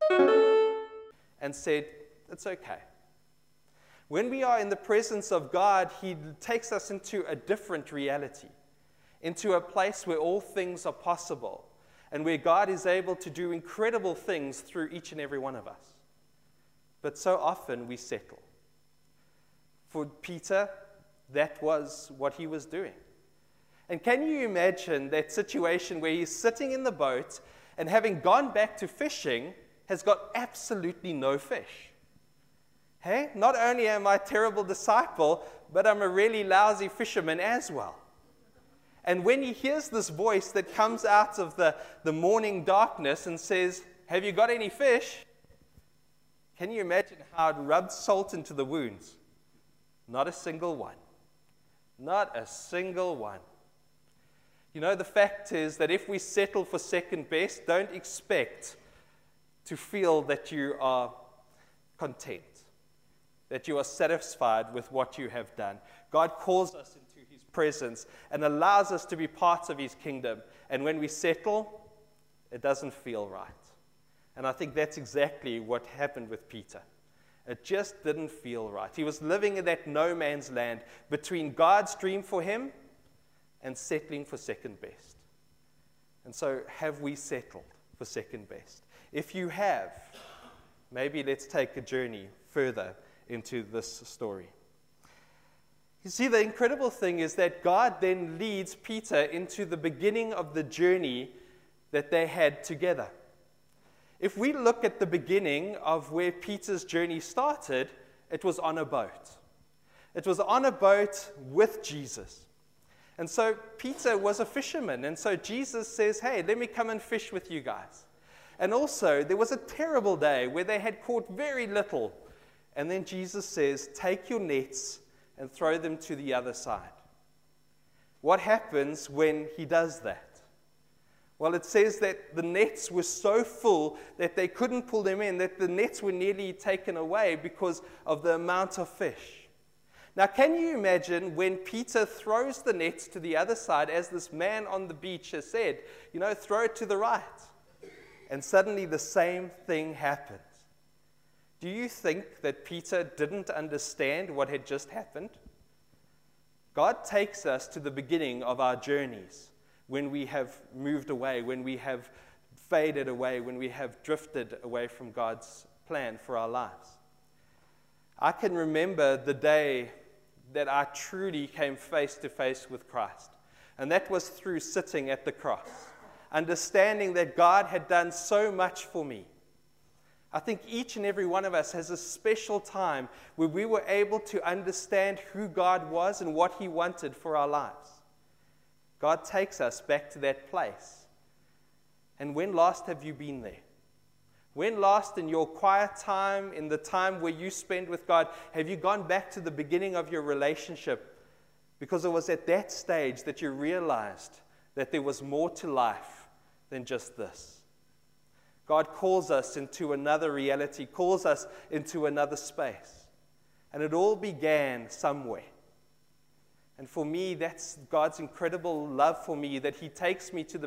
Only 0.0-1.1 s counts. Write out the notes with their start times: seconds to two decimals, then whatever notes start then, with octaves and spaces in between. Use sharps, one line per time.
0.01 D#5
0.10 F#4
0.19 C#4
0.27 A4